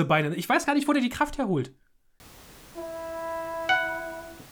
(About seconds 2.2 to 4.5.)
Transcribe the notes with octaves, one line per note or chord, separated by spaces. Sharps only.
E4
F#5